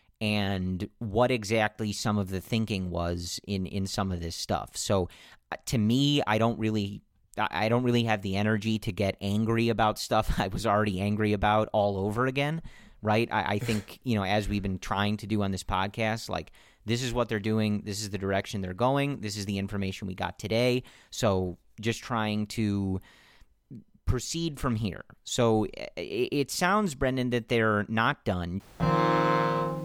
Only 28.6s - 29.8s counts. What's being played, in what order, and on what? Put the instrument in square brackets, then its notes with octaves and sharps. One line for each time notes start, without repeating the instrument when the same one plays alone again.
[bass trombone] A#2 [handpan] D#3 F3 [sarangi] C4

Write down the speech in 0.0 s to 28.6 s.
and what exactly some of the thinking was in in some of this stuff. So uh, to me, I don't really I don't really have the energy to get angry about stuff I was already angry about all over again. Right. I, I think, you know, as we've been trying to do on this podcast, like this is what they're doing. This is the direction they're going. This is the information we got today. So just trying to proceed from here. So it sounds, Brendan, that they're not done.